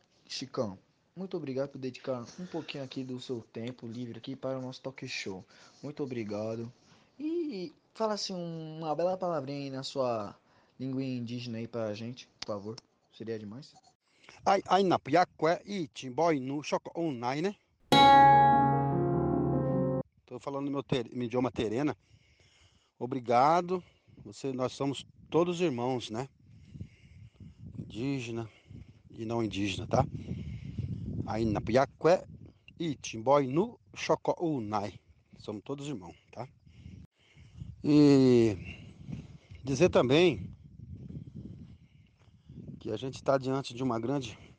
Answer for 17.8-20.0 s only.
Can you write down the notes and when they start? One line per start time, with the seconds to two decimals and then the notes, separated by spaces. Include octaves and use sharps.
17.92 D#2 C#4
18.13 C#3
18.32 A#3
18.52 C#3
18.72 A#3
18.92 F3
19.12 D#2
19.32 C#3
19.53 C4
19.72 F#3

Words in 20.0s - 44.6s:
Tô falando meu, ter, meu idioma terena. Obrigado. Você, nós somos todos irmãos, né? Indígena e não indígena, tá? Aí na Piacué e Timboi no Chocounai. Somos todos irmãos, tá? E dizer também que a gente está diante de uma grande